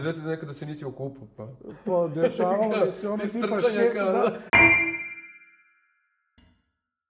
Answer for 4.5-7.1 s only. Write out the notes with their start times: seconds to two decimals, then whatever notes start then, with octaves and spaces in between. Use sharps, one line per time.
4.53 C7 D7